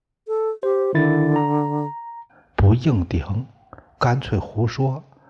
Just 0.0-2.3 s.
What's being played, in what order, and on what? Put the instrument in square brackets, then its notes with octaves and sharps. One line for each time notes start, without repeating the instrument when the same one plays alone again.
[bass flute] A4
[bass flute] G4 [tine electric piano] C5
[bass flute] D3 [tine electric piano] D#3 E4 A6
[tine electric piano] A#5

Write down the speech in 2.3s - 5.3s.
不硬顶，干脆胡说。